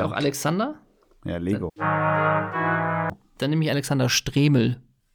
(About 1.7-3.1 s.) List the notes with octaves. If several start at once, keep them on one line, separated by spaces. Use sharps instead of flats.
G#2 D#3 F#3
G#4 A#4
G#2 E3 E4 F#4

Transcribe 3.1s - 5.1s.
Dann, dann nehme ich Alexander Stremel.